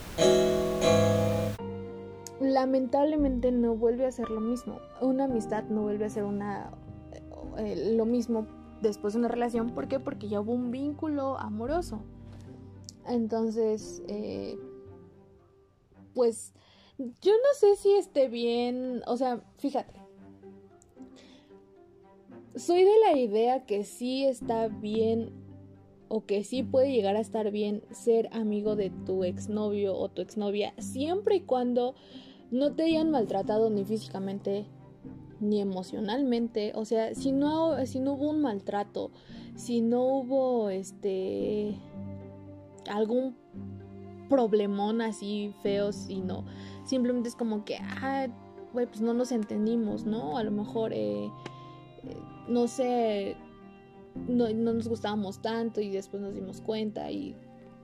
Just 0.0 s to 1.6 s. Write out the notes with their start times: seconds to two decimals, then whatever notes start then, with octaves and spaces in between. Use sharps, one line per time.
0.18 E3 G#3 C#4 F#4
0.82 G#2 E3 G#3 C#4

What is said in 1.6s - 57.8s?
lamentablemente no vuelve a ser lo mismo. Una amistad no vuelve a ser una eh, lo mismo después de una relación. ¿Por qué? Porque ya hubo un vínculo amoroso. Entonces, eh, pues yo no sé si esté bien. O sea, fíjate soy de la idea que sí está bien o que sí puede llegar a estar bien ser amigo de tu exnovio o tu exnovia siempre y cuando no te hayan maltratado ni físicamente ni emocionalmente, o sea, si no si no hubo un maltrato, si no hubo este algún problemón así feo, sino simplemente es como que ah, güey, pues no nos entendimos, ¿no? A lo mejor eh, no sé, no, nos gustábamos tanto y después nos dimos cuenta y...